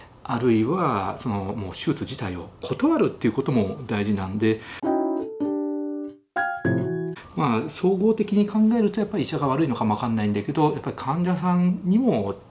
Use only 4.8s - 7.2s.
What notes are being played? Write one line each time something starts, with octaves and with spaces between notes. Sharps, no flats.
C#4 D#4 E4 F#4 D#5 G5
A4
D4 G4
F5 G5 F6 G#6
A2 C3 F3 G#6
E3 F#4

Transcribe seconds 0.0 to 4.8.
あるいはそのもう手術自体を断るっていうことも大事なんで、